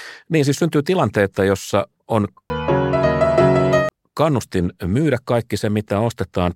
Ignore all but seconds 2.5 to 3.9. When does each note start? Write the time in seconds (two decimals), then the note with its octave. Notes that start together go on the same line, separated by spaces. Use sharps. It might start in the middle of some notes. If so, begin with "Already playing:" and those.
Already playing: D#2 B4
2.68 C#3 F#3 C#5
2.93 E5
3.03 D#2 D#5
3.21 E5
3.38 C#3 F#3 E5
3.56 E5
3.73 D#5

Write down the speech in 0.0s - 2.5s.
Niin siis syntyy tilanteita, jossa on